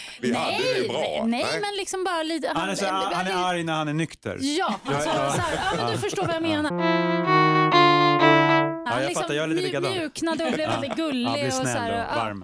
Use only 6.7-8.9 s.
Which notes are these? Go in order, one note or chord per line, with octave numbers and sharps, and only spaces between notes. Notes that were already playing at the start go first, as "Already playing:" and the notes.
Already playing: F3
E4
D#3 F#4
D3 F4
D3 E4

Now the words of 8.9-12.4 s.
Ja, jag Han liksom fattar, jag är lite mju- likadan. mjuknade och blev väldigt gullig. Ja, blir och så snäll här, och varm.